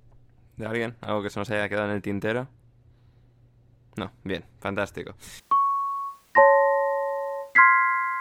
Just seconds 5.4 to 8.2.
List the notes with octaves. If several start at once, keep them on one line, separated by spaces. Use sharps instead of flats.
C#6
C#5 A5 C6 A#6
C6 F6 G#6 B6 C7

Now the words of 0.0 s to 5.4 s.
¿De alguien? ¿Algo que se nos haya quedado en el tintero? No, bien, fantástico.